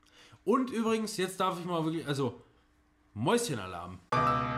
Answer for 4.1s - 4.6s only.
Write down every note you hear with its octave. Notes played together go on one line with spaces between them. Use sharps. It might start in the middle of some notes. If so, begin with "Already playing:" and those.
C#2 B2 D6
E6